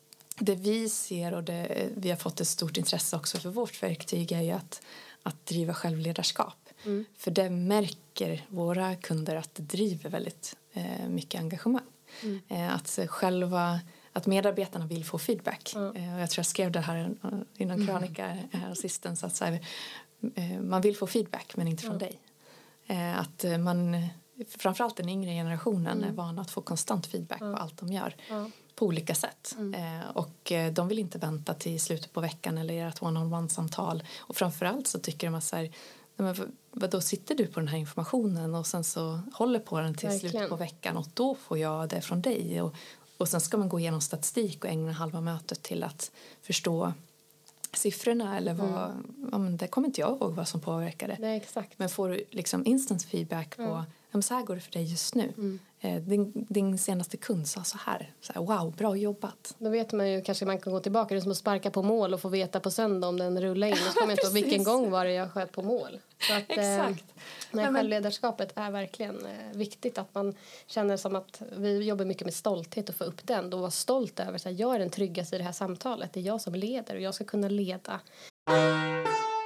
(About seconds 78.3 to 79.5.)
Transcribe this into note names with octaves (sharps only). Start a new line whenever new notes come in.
D#3 D#4 B4
A4